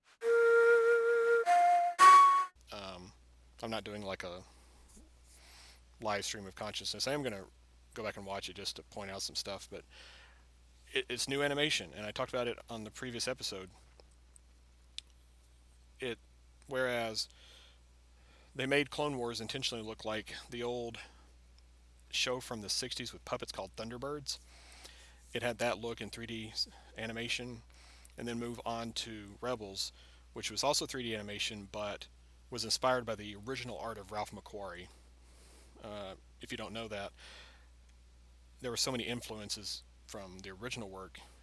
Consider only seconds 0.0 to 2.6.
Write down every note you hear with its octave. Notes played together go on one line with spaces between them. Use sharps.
A#4
F5
C#6